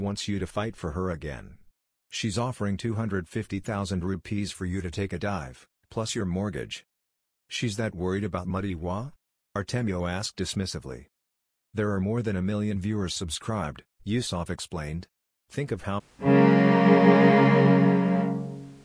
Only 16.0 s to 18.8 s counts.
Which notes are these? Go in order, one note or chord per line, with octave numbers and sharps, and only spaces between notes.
C#3 F#3 G#3 A#3